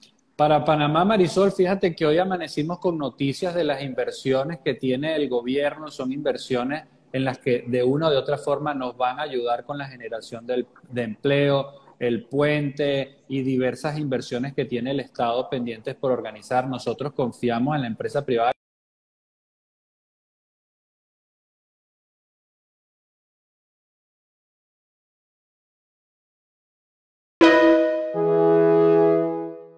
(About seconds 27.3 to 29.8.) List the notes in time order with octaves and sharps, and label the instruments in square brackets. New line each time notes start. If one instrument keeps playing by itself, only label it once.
[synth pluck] E4 B4 D#5
[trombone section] E3 G#4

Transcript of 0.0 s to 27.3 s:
Para Panamá, Marisol, fíjate que hoy amanecimos con noticias de las inversiones que tiene el gobierno, son inversiones en las que de una o de otra forma nos van a ayudar con la generación de empleo, el puente y diversas inversiones que tiene el Estado pendientes por organizar. Nosotros confiamos en la empresa privada